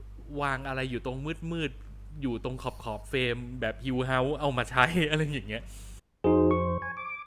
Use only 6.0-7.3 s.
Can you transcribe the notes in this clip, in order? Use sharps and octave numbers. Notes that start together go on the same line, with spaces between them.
F2 D#4 F#4 G#4 C5
C#6
G#5
D6